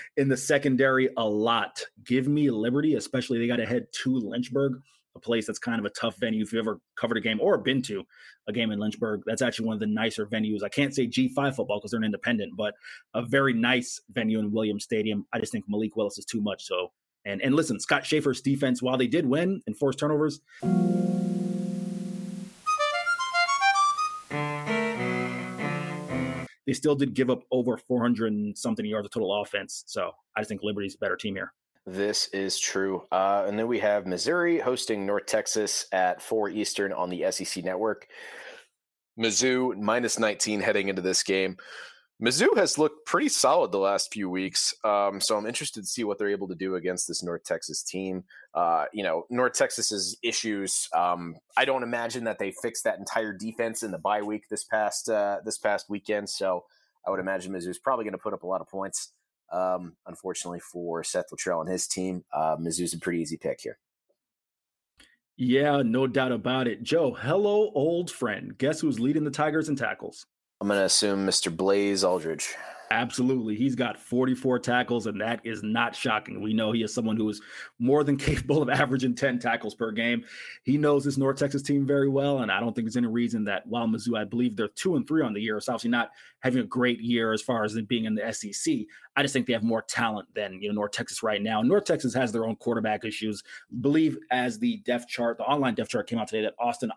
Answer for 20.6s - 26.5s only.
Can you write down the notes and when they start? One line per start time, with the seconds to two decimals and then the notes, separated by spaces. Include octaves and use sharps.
20.63 F3 G3 A#3 F#4 F5
22.67 D#6
22.79 D5
22.93 F5
23.05 F6
23.19 C6
23.33 F5
23.47 C#6
23.61 G5
23.74 D6
23.97 D#6
24.30 D3
24.66 A3 A#4
24.97 B2 F#3
25.58 D3 F3
26.08 E2 C3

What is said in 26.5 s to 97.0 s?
they still did give up over 400 and something yards of total offense. So I just think Liberty's a better team here. This is true. Uh, and then we have Missouri hosting North Texas at 4 Eastern on the SEC network. Mizzou minus 19 heading into this game. Mizzou has looked pretty solid the last few weeks, um, so I'm interested to see what they're able to do against this North Texas team. Uh, you know, North Texas's issues. Um, I don't imagine that they fixed that entire defense in the bye week this past uh, this past weekend. So I would imagine Mizzou's probably going to put up a lot of points. Um, unfortunately for Seth Littrell and his team, uh, Mizzou's a pretty easy pick here. Yeah, no doubt about it. Joe, hello, old friend. Guess who's leading the Tigers in tackles? I'm going to assume Mr. Blaze Alldredge. Absolutely. He's got 44 tackles, and that is not shocking. We know he is someone who is more than capable of averaging 10 tackles per game. He knows this North Texas team very well, and I don't think there's any reason that while Mizzou, I believe they're two and three on the year, it's obviously not having a great year as far as being in the SEC. I just think they have more talent than you know North Texas right now. North Texas has their own quarterback issues. I believe as the depth chart, the online depth chart came out today that Austin